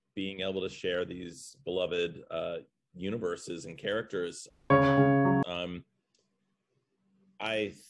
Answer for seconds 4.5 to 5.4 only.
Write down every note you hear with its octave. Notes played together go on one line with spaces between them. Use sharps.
C#3 C#5
C#3
F#3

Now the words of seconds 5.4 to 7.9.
Um, I